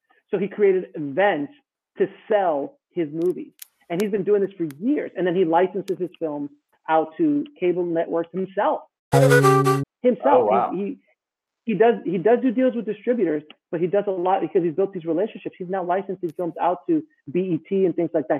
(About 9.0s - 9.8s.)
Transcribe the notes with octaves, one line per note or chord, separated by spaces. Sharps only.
C#3 B4
C5
B4
G4
G4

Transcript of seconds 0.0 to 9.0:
So he created events to sell his movies, and he's been doing this for years. And then he licenses his films out to cable networks himself.